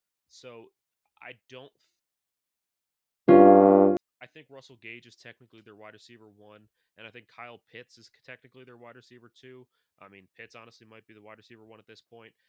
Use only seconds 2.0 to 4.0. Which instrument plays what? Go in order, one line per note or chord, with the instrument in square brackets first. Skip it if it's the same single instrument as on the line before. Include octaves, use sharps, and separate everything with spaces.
[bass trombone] G2 [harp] C#4 F4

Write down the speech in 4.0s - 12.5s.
I think Russell Gage is technically their wide receiver one, and I think Kyle Pitts is technically their wide receiver two. I mean, Pitts honestly might be the wide receiver one at this point,